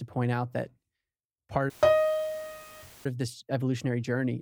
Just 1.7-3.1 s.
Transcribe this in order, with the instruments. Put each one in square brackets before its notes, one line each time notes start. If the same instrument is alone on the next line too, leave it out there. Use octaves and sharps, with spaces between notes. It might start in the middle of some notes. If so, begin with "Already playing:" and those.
[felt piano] D#5